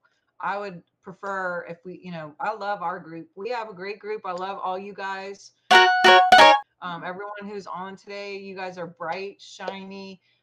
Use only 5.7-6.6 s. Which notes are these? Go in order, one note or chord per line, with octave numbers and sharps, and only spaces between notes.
F#4 A#4 C#5 F#5
F#4 A#4 C#5
F#5
D#4 A#4 C#5 G#5